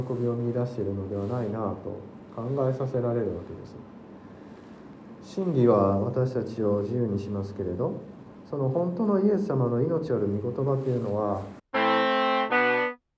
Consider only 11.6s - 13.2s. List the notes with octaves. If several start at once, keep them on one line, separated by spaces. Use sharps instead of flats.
A2 E3 A3 C4
B2 B3 D4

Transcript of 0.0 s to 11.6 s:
びを見いだしているのではないなと考えさせられるわけです。真理は私たちを自由にしますけれどその本当のイエス様の命ある御言葉というのは